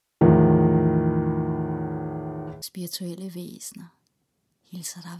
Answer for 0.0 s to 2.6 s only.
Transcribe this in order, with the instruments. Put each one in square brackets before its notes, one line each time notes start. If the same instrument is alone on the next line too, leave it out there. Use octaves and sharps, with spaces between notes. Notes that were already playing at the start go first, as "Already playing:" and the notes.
[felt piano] E2 A2 D#3 F3